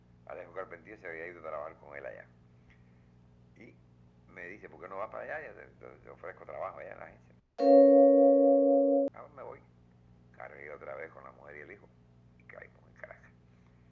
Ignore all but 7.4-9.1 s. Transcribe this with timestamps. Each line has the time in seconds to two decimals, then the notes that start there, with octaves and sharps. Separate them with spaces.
7.58 C#4 A#4 B4 C#5 F5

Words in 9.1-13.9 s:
Ah, me voy. Cargué otra vez con la mujer y el hijo y caímos en Caracas.